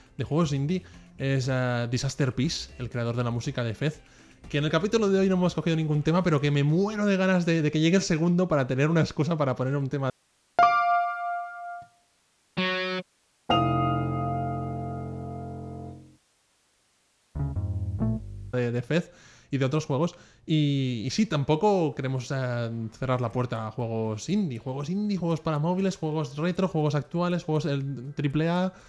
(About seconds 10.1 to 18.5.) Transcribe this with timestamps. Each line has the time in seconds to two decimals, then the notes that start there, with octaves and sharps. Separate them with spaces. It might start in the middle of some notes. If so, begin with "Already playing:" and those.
10.59 F5 D6
12.58 F#3
13.49 F1 E4 F5 D#6 F7
17.35 D2 C#3
17.56 F2 G#2
17.99 A1 A#2 A3
18.18 G1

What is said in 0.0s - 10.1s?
de juegos indie es eh, Disaster Peace, el creador de la música de Fez. Que en el capítulo de hoy no hemos cogido ningún tema, pero que me muero de ganas de, que llegue el segundo para tener una excusa para poner un tema